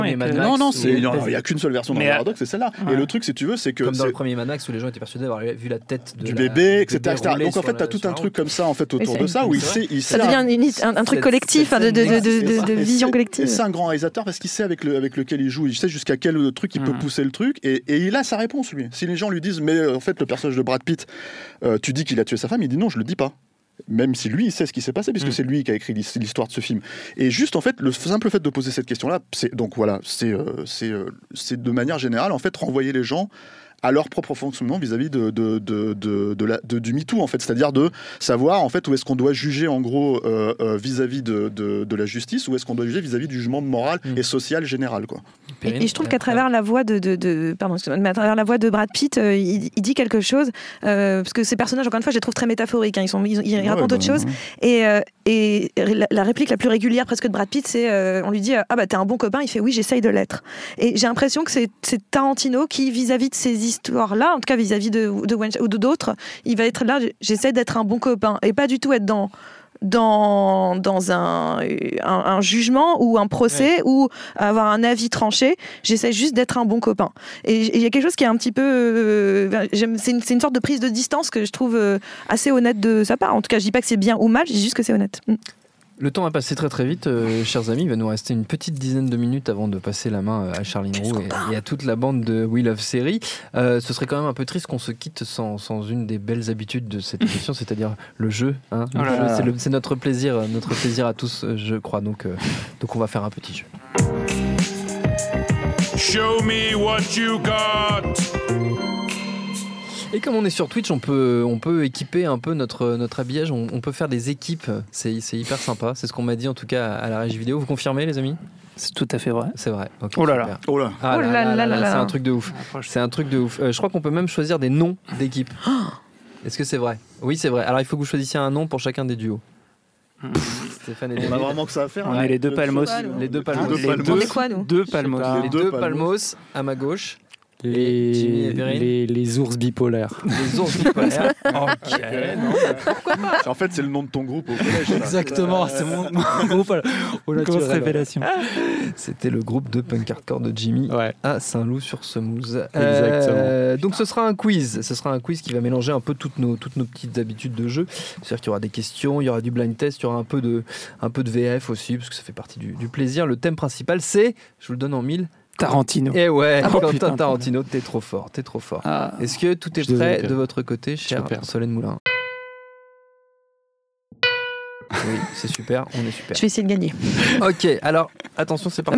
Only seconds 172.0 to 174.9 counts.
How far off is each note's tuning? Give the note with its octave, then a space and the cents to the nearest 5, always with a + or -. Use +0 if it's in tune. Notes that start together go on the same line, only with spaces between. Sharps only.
B4 +35
B4 -10